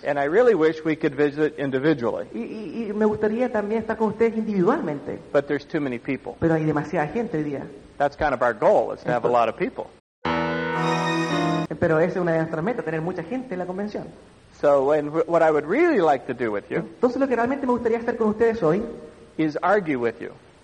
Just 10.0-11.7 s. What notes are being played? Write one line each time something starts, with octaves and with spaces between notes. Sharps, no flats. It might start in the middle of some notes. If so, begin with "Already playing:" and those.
E2 A#4 B4 A5
E3 B3 D#4 F#4 D#6 A#6
F#2 G#3 D4 F4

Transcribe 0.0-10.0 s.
And I really wish we could visit individually, Y, y- y me gustaría también estar con ustedes individualmente, but there's too many people. pero hay demasiada gente hoy día. That's kind of our goal, is to have a lot of people.